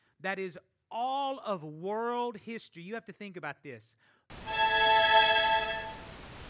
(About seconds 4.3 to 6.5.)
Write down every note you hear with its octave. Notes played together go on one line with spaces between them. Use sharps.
A4 E5 A5 G#6